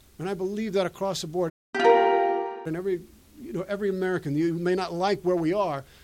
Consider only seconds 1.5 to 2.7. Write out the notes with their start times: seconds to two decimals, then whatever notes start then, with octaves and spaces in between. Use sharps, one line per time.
1.74 G4
1.79 F4
1.84 A#4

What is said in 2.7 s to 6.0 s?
And every you know every American, you may not like where we are,